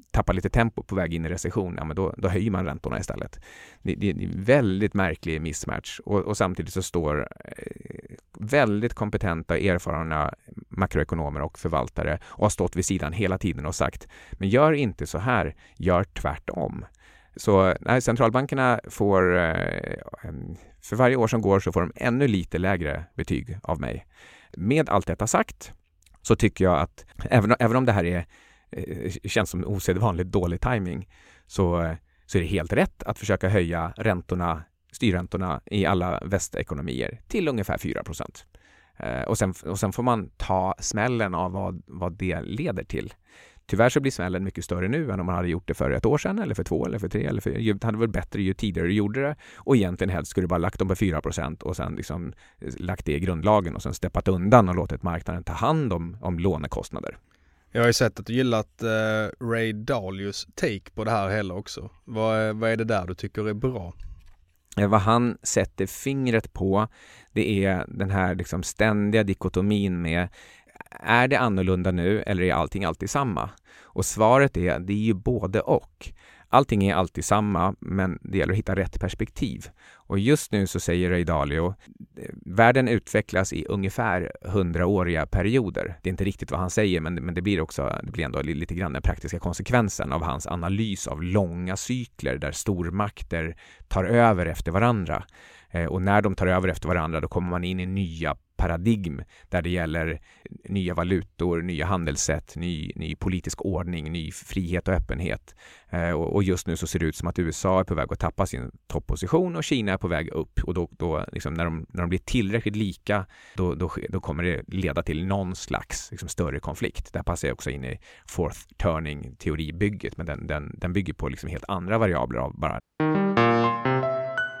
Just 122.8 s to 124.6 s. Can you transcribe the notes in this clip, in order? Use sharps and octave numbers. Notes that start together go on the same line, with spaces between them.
D#3
G3
A#2
C6
C3
E5
F#6